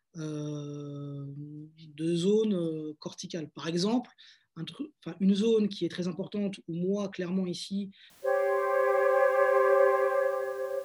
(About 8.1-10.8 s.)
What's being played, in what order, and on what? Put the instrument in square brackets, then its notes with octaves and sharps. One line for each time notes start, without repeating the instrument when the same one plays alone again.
[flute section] G4 C5 C#5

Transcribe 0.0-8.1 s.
de zones corticales. Par exemple, une zone qui est très importante, où moi, clairement, ici,